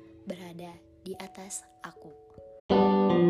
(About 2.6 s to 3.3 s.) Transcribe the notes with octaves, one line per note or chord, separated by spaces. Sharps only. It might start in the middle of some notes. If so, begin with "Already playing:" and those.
G3 B3 D4
F3